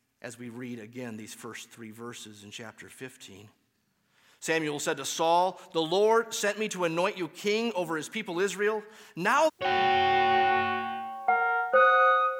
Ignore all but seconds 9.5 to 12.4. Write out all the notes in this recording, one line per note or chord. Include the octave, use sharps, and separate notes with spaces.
F#4 C#5 G5
A#4 F#5
C5 F#5 D#6